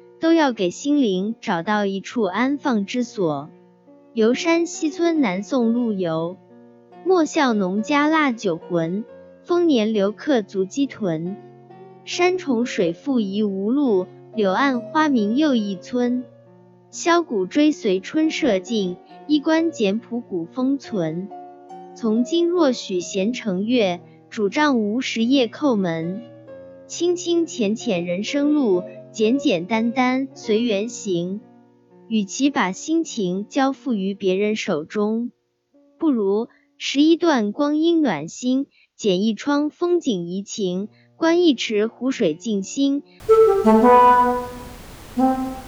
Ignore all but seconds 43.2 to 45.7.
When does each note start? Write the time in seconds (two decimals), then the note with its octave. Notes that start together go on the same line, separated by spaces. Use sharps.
43.29 A4
43.46 G4
43.64 A3
43.81 B3
45.17 B3
45.20 C4